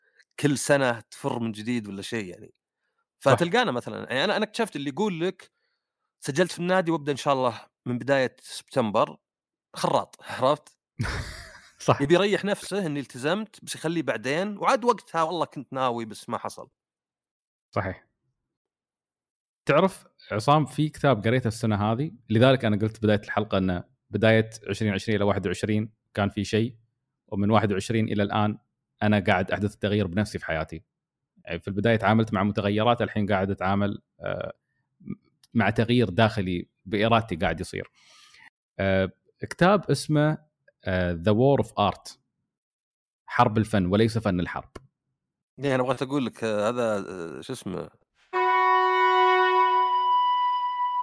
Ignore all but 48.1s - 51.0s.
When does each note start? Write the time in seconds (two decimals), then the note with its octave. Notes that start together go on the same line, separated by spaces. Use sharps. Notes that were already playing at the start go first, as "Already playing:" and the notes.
48.34 F#4 B5